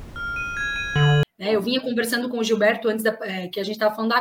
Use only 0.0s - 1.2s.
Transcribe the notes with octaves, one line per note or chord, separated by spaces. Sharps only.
F6
D#7
G#6
D#7
D3 F#7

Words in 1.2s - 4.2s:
Né? Eu vinha conversando com o Gilberto antes da, é, que a gente estava falando, ah,